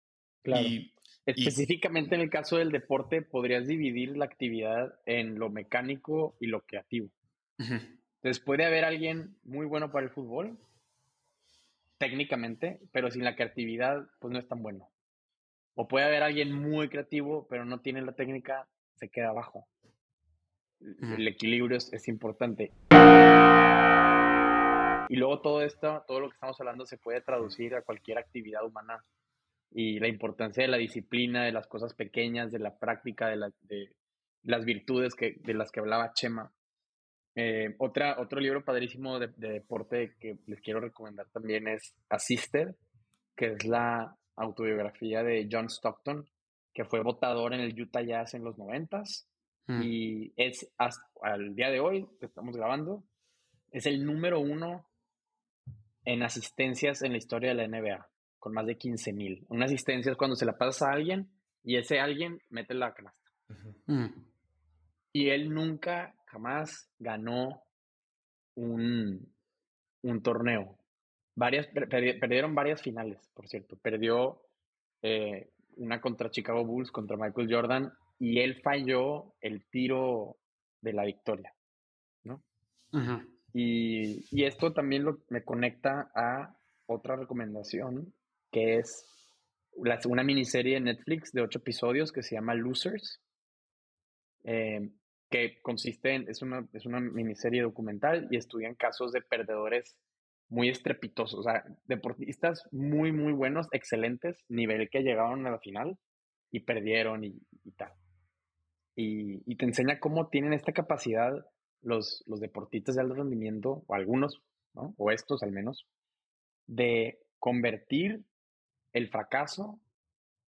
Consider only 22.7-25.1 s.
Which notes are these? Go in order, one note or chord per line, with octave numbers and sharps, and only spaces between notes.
A#1 A#3 F#5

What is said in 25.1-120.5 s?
Y luego todo esto, todo lo que estamos hablando se puede traducir a cualquier actividad humana. Y la importancia de la disciplina, de las cosas pequeñas, de la práctica, de, la, de las virtudes que, de las que hablaba Chema. Eh, otra, otro libro padrísimo de, de, deporte que les quiero recomendar también es Assisted, que es la autobiografía de John Stockton, que fue votador en el Utah Jazz en los noventas. Mm. Y es hasta al día de hoy, que estamos grabando, es el número uno en asistencias en la historia de la NBA, con más de 15 mil. Una asistencia es cuando se la pasas a alguien y ese alguien mete la canasta. Mm. Y él nunca, jamás ganó un, un torneo. Varias, perdieron varias finales, por cierto. Perdió eh, una contra Chicago Bulls, contra Michael Jordan, y él falló el tiro de la victoria, ¿no? y, y, esto también lo, me conecta a otra recomendación, que es una miniserie de Netflix de ocho episodios que se llama Losers, eh, que consiste en, es una, es una miniserie documental y estudian casos de perdedores muy estrepitosos, o sea, deportistas muy, muy buenos, excelentes, nivel que llegaron a la final y perdieron y, tal. Y, te enseña cómo tienen esta capacidad los, los deportistas de alto rendimiento, o algunos, ¿no? o estos al menos, de convertir el fracaso,